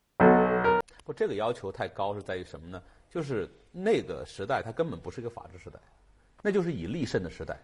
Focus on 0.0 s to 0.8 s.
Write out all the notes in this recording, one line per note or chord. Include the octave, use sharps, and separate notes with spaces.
B1 B2 F#3 A4
A#4